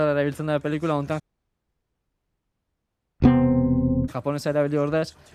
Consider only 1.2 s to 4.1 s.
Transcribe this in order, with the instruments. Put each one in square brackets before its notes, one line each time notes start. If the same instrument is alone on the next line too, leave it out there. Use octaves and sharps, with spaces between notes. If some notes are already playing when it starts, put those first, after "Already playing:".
[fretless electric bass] E1 C3 B3 C4